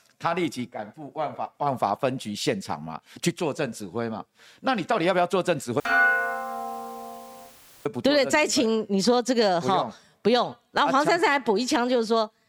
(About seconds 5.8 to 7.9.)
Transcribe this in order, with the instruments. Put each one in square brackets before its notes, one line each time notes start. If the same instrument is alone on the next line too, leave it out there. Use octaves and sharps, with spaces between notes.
[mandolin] A#3 C4 F#6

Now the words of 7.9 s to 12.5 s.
不对？灾情你说这个哈不用，然后啊黄珊珊还补一枪，就是说。